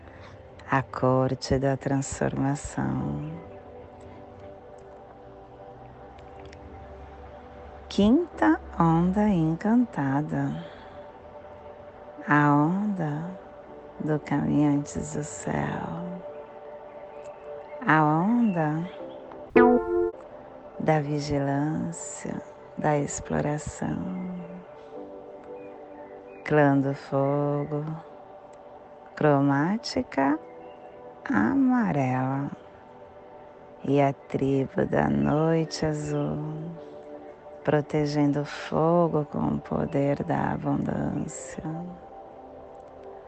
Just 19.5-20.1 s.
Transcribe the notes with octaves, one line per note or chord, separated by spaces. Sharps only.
B3 F4 A4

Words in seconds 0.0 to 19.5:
a corte da transformação. Quinta onda encantada, a onda do caminhantes do céu a onda